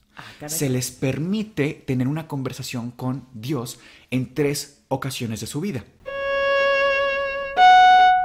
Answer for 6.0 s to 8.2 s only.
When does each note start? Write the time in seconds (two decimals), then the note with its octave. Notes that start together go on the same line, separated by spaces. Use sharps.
6.12 C#5
7.58 F#5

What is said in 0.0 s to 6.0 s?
Ah, se les permite tener una conversación con Dios en tres ocasiones de su vida.